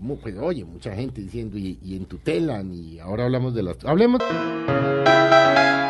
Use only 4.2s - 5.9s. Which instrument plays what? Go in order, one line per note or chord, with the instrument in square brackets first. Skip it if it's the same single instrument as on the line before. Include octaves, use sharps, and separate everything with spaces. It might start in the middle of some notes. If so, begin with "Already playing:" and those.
Already playing: [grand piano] A#3 [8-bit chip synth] C5 E5
[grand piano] E3
C#3
[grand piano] E4 [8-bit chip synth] E5 G5
[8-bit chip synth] E5 G5
[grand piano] C#4
[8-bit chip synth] F5 G#5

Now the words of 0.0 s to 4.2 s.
pues oye, mucha gente diciendo, y, y en tutelan, y ahora hablamos de las, hablemos